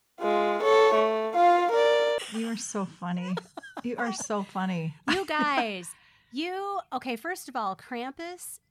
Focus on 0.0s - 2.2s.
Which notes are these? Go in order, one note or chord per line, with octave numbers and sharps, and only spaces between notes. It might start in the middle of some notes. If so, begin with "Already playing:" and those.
G#3 F4
A4 C#5
A3
F4 F5
A#4 D5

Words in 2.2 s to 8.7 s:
You are so funny. you are so funny. you guys, you okay? First of all, Krampus.